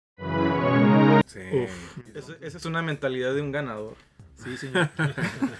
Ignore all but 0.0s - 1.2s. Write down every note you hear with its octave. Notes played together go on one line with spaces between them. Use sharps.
F#2 C#3 E3 B4 B5
B2 G#3 C#4 C#5 C#6
C#3 G#3 D#4 A#4 A#5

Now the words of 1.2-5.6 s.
Sí. Esa esa es una mentalidad de un ganador. Sí, señor.